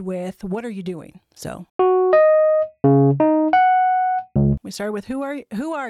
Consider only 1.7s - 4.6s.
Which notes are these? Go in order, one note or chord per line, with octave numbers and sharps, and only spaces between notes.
F#4
D#5
C#3
D#4
F#5
C#2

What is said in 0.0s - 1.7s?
with what are you doing? So